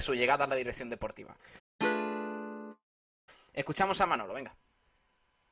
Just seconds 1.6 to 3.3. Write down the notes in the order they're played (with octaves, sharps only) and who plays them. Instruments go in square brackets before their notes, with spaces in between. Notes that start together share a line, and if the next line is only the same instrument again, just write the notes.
[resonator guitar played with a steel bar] A3 D4 F4 G#4 A4 B4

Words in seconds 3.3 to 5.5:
Escuchamos a Manolo, venga.